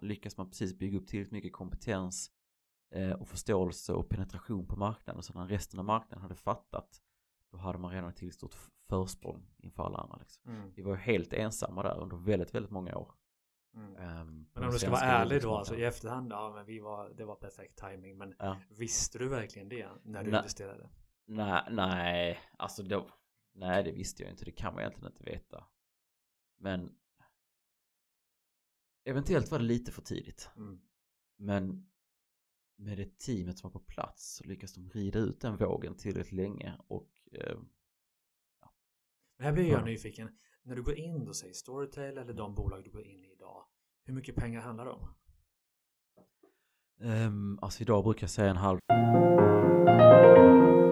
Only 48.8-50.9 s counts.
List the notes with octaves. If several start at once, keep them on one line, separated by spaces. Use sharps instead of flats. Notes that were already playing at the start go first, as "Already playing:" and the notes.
A#2 F5
F3
G#2
F3
A#2 F5
D#5
F3 C5
A#4
F2 A#4
F3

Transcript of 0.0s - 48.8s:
lyckas man precis bygga upp tillräckligt mycket kompetens och förståelse och penetration på marknaden. Så när resten av marknaden hade fattat då hade man redan ett tillräckligt stort f- försprång inför alla andra. Liksom. Mm. Vi var ju helt ensamma där under väldigt, väldigt många år. Mm. På Men om du ska vara ärlig då, alltså i efterhand, ja men vi var, det var perfekt timing men Ja. visste du verkligen det när du Nej. investerade? Nej, nej, alltså då, nej det visste jag inte, det kan man egentligen inte veta. Men eventuellt var det lite för tidigt. Mm. Men med det teamet som var på plats så lyckas de rida ut den vågen tillräckligt länge och eh, Men här blir jag Ja. nyfiken. När du går in då, säg Storytel eller de bolag du går in i idag. Hur mycket pengar handlar det om? ehm, alltså idag brukar jag säga en halv